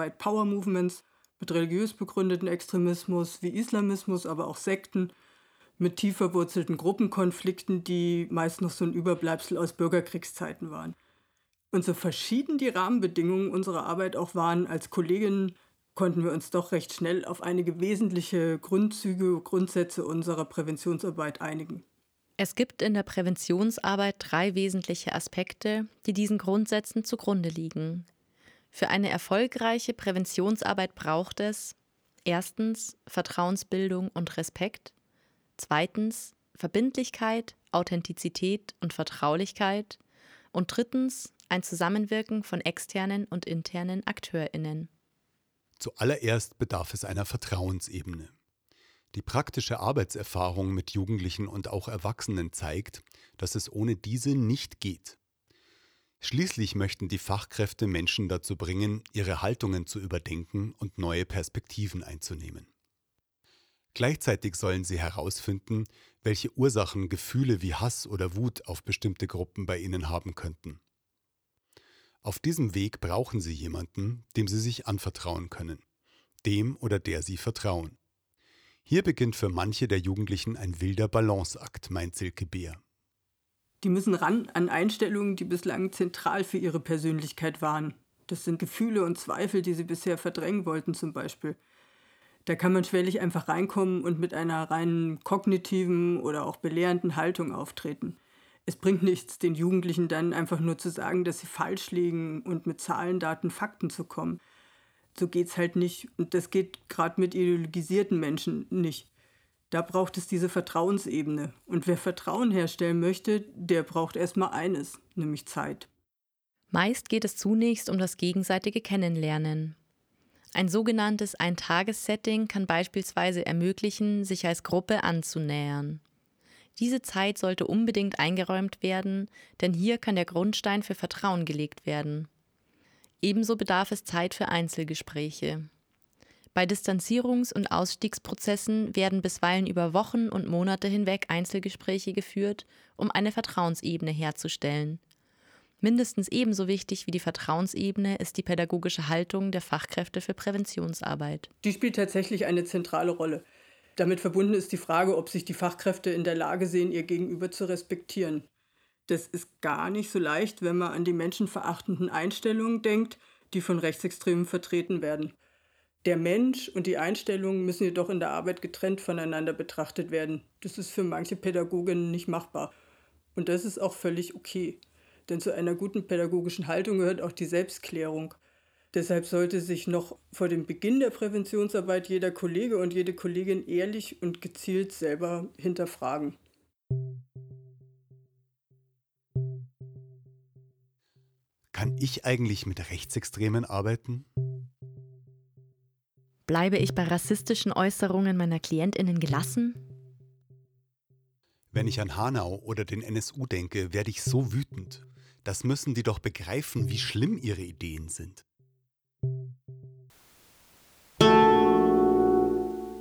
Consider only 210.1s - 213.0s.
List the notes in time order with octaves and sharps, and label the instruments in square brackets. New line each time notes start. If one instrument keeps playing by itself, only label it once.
[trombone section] A#1 F#4 [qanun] A3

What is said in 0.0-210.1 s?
White Power Movements, mit religiös begründeten Extremismus wie Islamismus, aber auch Sekten, mit tief verwurzelten Gruppenkonflikten, die meist noch so ein Überbleibsel aus Bürgerkriegszeiten waren. Und so verschieden die Rahmenbedingungen unserer Arbeit auch waren, als Kolleginnen konnten wir uns doch recht schnell auf einige wesentliche Grundzüge, Grundsätze unserer Präventionsarbeit einigen. Es gibt in der Präventionsarbeit drei wesentliche Aspekte, die diesen Grundsätzen zugrunde liegen. Für eine erfolgreiche Präventionsarbeit braucht es erstens Vertrauensbildung und Respekt, zweitens Verbindlichkeit, Authentizität und Vertraulichkeit und drittens ein Zusammenwirken von externen und internen Akteurinnen. Zuallererst bedarf es einer Vertrauensebene. Die praktische Arbeitserfahrung mit Jugendlichen und auch Erwachsenen zeigt, dass es ohne diese nicht geht. Schließlich möchten die Fachkräfte Menschen dazu bringen, ihre Haltungen zu überdenken und neue Perspektiven einzunehmen. Gleichzeitig sollen sie herausfinden, welche Ursachen Gefühle wie Hass oder Wut auf bestimmte Gruppen bei ihnen haben könnten. Auf diesem Weg brauchen sie jemanden, dem sie sich anvertrauen können, dem oder der sie vertrauen. Hier beginnt für manche der Jugendlichen ein wilder Balanceakt, meint Silke Beer. Die müssen ran an Einstellungen, die bislang zentral für ihre Persönlichkeit waren. Das sind Gefühle und Zweifel, die sie bisher verdrängen wollten zum Beispiel. Da kann man schwerlich einfach reinkommen und mit einer reinen kognitiven oder auch belehrenden Haltung auftreten. Es bringt nichts, den Jugendlichen dann einfach nur zu sagen, dass sie falsch liegen und mit Zahlen, Daten, Fakten zu kommen so geht's halt nicht. Und das geht gerade mit ideologisierten Menschen nicht. Da braucht es diese Vertrauensebene. Und wer Vertrauen herstellen möchte, der braucht erstmal eines, nämlich Zeit. Meist geht es zunächst um das gegenseitige Kennenlernen. Ein sogenanntes Eintagessetting kann beispielsweise ermöglichen, sich als Gruppe anzunähern. Diese Zeit sollte unbedingt eingeräumt werden, denn hier kann der Grundstein für Vertrauen gelegt werden. Ebenso bedarf es Zeit für Einzelgespräche. Bei Distanzierungs- und Ausstiegsprozessen werden bisweilen über Wochen und Monate hinweg Einzelgespräche geführt, um eine Vertrauensebene herzustellen. Mindestens ebenso wichtig wie die Vertrauensebene ist die pädagogische Haltung der Fachkräfte für Präventionsarbeit. Die spielt tatsächlich eine zentrale Rolle. Damit verbunden ist die Frage, ob sich die Fachkräfte in der Lage sehen, ihr Gegenüber zu respektieren. Das ist gar nicht so leicht, wenn man an die menschenverachtenden Einstellungen denkt, die von Rechtsextremen vertreten werden. Der Mensch und die Einstellungen müssen jedoch in der Arbeit getrennt voneinander betrachtet werden. Das ist für manche Pädagoginnen nicht machbar. Und das ist auch völlig okay. Denn zu einer guten pädagogischen Haltung gehört auch die Selbstklärung. Deshalb sollte sich noch vor dem Beginn der Präventionsarbeit jeder Kollege und jede Kollegin ehrlich und gezielt selber hinterfragen. Kann ich eigentlich mit Rechtsextremen arbeiten? Bleibe ich bei rassistischen Äußerungen meiner Klientinnen gelassen? Wenn ich an Hanau oder den NSU denke, werde ich so wütend. Das müssen die doch begreifen, wie schlimm ihre Ideen sind.